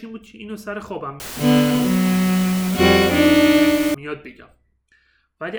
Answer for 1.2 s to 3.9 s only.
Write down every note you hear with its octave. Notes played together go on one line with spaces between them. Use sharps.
D3 B3
F#3
F2 G3 F#4
D4 D#4